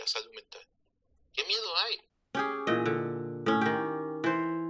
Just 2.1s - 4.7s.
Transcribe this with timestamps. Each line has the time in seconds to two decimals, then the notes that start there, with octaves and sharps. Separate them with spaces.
2.35 C#4 G4 G#4
2.67 A#2 E3 D#5
2.86 D3
3.46 A2 C#4
3.61 D#3 G4
4.24 E3 C5